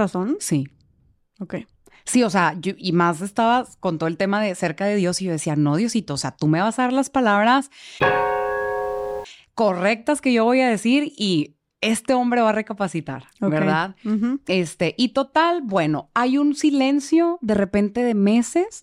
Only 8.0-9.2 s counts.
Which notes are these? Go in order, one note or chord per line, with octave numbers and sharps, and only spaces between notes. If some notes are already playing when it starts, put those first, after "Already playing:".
G#4 C5 C#5 F#5 A#5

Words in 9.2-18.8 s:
correctas que yo voy a decir y este hombre va a recapacitar, ¿verdad? Este, y total, bueno, hay un silencio de repente de meses.